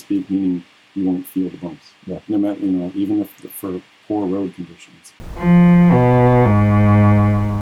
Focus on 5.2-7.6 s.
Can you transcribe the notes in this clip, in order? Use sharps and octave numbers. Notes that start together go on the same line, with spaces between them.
F3
B2
G#2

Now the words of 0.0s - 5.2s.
speak, meaning you won't feel the bumps. Yeah. No matter you know, even if the, for poor road conditions.